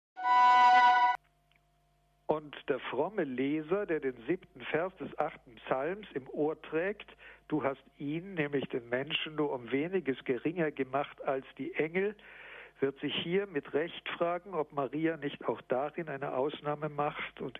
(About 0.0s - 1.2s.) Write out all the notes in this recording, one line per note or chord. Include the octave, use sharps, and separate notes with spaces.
F#5 B5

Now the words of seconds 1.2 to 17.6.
Und der fromme Leser, der den siebten Vers des achten Psalms im Ohr trägt, du hast ihn, nämlich den Menschen, nur um weniges geringer gemacht als die Engel, wird sich hier mit Recht fragen, ob Maria nicht auch darin eine Ausnahme macht und